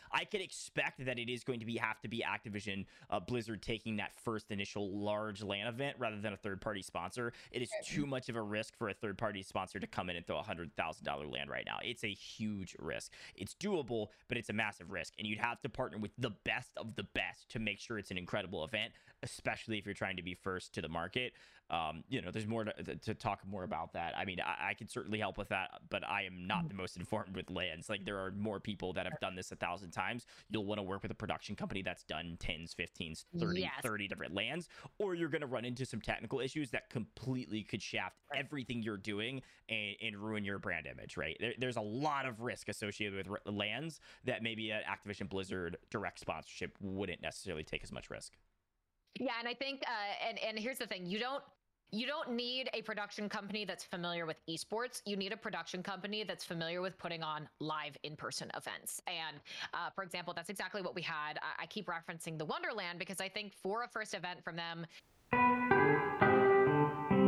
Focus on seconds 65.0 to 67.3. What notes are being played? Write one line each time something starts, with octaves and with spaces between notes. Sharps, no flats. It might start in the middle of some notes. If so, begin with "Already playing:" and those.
B3 B4
G4
D3 G#4
G#3 C4 G4
D3
G3 C4